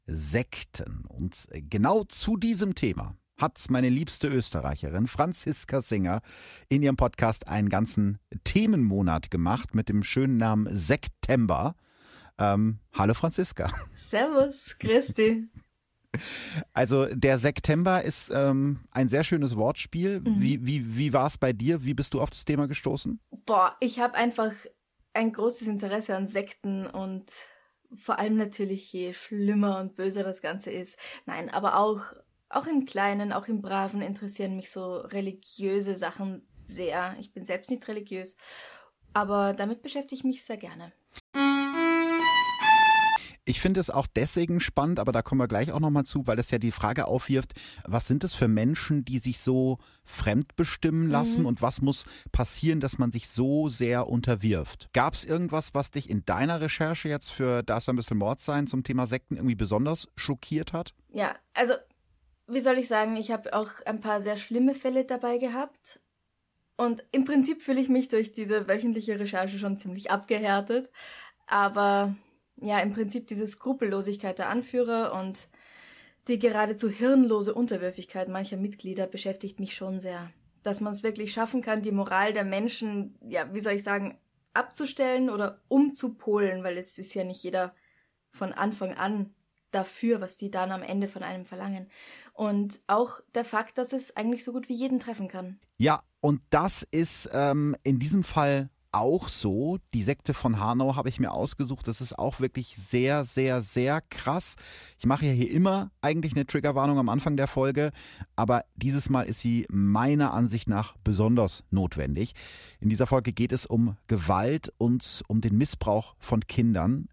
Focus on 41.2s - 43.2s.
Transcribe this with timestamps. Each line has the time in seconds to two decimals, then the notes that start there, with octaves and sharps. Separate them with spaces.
41.36 C#4
41.74 E4
42.22 B5
42.61 A5